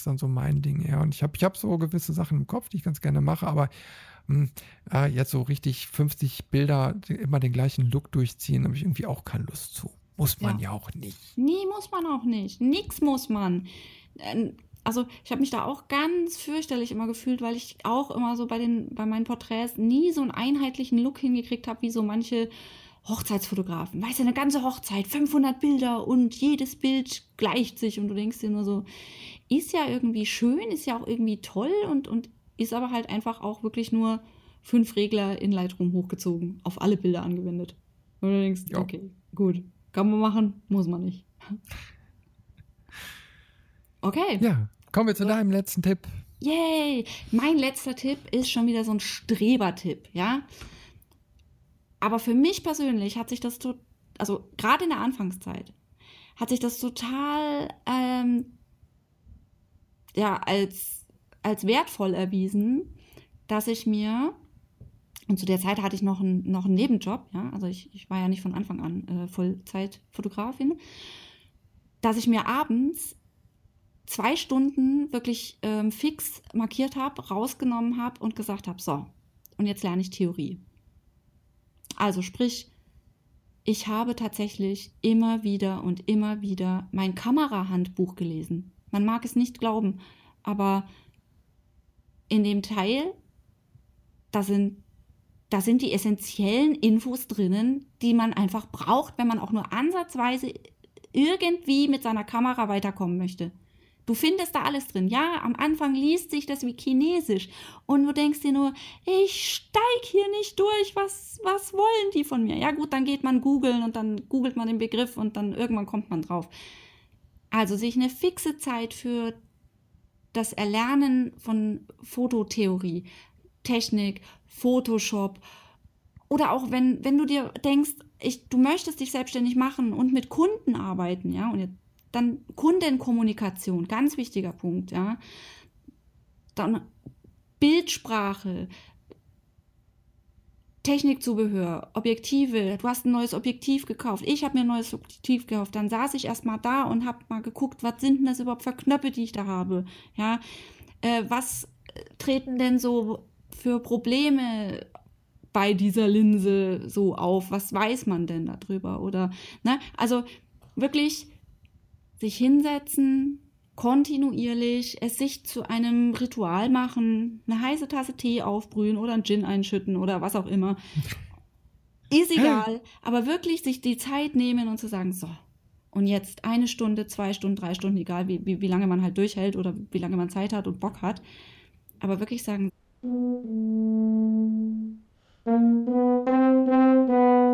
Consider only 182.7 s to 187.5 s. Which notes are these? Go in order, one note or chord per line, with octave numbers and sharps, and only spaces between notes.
B3
A3
A#3
B3
C4
C4
B3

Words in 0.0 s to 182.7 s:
ist dann so mein Ding eher. Und ich habe ich hab so gewisse Sachen im Kopf, die ich ganz gerne mache, aber mh, hm, äh, jetzt so richtig 50 Bilder immer den gleichen Look durchziehen, habe ich irgendwie auch keine Lust zu. Muss man ja, ja auch nicht. Nie muss man auch nicht. Nix muss man. Ähm, also ich habe mich da auch ganz fürchterlich immer gefühlt, weil ich auch immer so bei den bei meinen Porträts nie so einen einheitlichen Look hingekriegt habe, wie so manche Hochzeitsfotografen. Weißt du, eine ganze Hochzeit, 500 Bilder und jedes Bild gleicht sich und du denkst dir nur so, ist ja irgendwie schön, ist ja auch irgendwie toll und, und ist aber halt einfach auch wirklich nur fünf Regler in Lightroom hochgezogen, auf alle Bilder angewendet. Und du denkst, ja. okay, gut, kann man machen, muss man nicht. Okay. Ja, kommen wir zu deinem letzten Tipp. Yay! Mein letzter Tipp ist schon wieder so ein Strebertipp, ja. Aber für mich persönlich hat sich das, also gerade in der Anfangszeit, hat sich das total ähm, ja, als, als wertvoll erwiesen, dass ich mir, und zu der Zeit hatte ich noch, ein, noch einen Nebenjob, ja, also ich, ich war ja nicht von Anfang an äh, Vollzeitfotografin, dass ich mir abends zwei Stunden wirklich ähm, fix markiert habe, rausgenommen habe und gesagt habe, so, und jetzt lerne ich Theorie. Also sprich, ich habe tatsächlich immer wieder und immer wieder mein Kamerahandbuch gelesen. Man mag es nicht glauben, aber in dem Teil, da sind, da sind die essentiellen Infos drinnen, die man einfach braucht, wenn man auch nur ansatzweise irgendwie mit seiner Kamera weiterkommen möchte. Du findest da alles drin. Ja, am Anfang liest sich das wie Chinesisch und du denkst dir nur, ich steig hier nicht durch. Was, was wollen die von mir? Ja gut, dann geht man googeln und dann googelt man den Begriff und dann irgendwann kommt man drauf. Also sich eine fixe Zeit für das Erlernen von Fototheorie, Technik, Photoshop oder auch wenn, wenn du dir denkst, ich, du möchtest dich selbstständig machen und mit Kunden arbeiten, ja, und jetzt dann Kundenkommunikation, ganz wichtiger Punkt, ja. Dann Bildsprache, Technikzubehör, Objektive, du hast ein neues Objektiv gekauft, ich habe mir ein neues Objektiv gekauft, dann saß ich erstmal da und habe mal geguckt, was sind denn das überhaupt für Knöpfe, die ich da habe, ja, äh, was treten denn so für Probleme bei dieser Linse so auf, was weiß man denn darüber oder, ne, also wirklich sich hinsetzen, kontinuierlich es sich zu einem Ritual machen, eine heiße Tasse Tee aufbrühen oder einen Gin einschütten oder was auch immer. Ist egal, aber wirklich sich die Zeit nehmen und zu sagen, so, und jetzt eine Stunde, zwei Stunden, drei Stunden, egal wie, wie, wie lange man halt durchhält oder wie lange man Zeit hat und Bock hat, aber wirklich sagen,